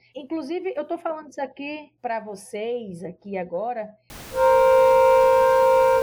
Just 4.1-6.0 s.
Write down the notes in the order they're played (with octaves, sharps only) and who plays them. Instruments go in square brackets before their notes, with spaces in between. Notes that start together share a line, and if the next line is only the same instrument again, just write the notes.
[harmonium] A#4 C5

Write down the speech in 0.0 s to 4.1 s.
Inclusive, eu estou falando isso aqui para vocês, aqui agora.